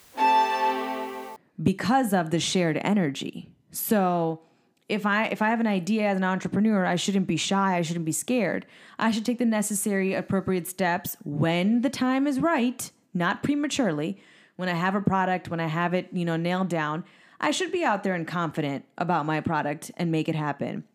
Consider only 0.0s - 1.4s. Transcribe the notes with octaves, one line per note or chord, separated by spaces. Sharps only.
A3 C4 G4 A5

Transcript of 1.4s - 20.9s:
because of the shared energy so if i if i have an idea as an entrepreneur i shouldn't be shy i shouldn't be scared i should take the necessary appropriate steps when the time is right not prematurely when i have a product when i have it you know nailed down I should be out there and confident about my product and make it happen.